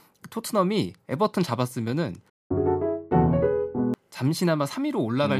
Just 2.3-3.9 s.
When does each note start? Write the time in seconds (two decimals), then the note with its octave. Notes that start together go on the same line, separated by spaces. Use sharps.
2.50 F#2 D3 F#3
2.57 G#4
2.66 F#4 A4
2.81 E4 G#4
3.11 F#1 E2 B2 F#4 A4
3.33 C#5
3.42 G#4 B4
3.74 B2 G#3 B3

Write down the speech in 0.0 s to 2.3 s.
토트넘이 에버턴 잡았으면은